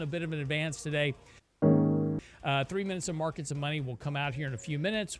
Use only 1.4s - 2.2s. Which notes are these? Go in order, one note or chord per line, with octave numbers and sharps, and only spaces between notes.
G#2 D#3 A#3 C#4